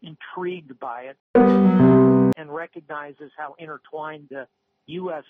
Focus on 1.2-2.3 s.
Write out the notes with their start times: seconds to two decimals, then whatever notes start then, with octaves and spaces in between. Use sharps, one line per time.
1.35 G3 B3
1.64 F#3
1.79 C3
1.94 G3